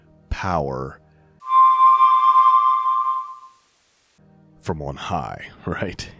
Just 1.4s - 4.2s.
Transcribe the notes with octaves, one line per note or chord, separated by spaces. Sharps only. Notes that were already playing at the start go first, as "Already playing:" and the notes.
C6 D6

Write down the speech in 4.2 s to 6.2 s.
from on high, right?